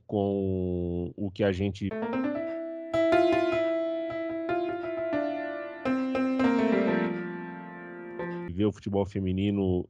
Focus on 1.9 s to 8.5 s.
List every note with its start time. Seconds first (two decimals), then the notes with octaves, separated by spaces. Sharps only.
1.91 A3
2.02 A#3
2.13 C4
2.24 D4
2.35 E4
2.94 E4
3.12 F4
3.32 F4
3.52 E4
4.10 E4
4.29 E4
4.49 F4
4.69 F4
4.83 E4
4.97 E4
5.13 D4
5.85 C4
6.15 C4
6.39 C4
6.44 A#3
6.59 A3
6.72 G3
6.87 F3
8.19 F3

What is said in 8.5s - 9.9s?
vê o futebol feminino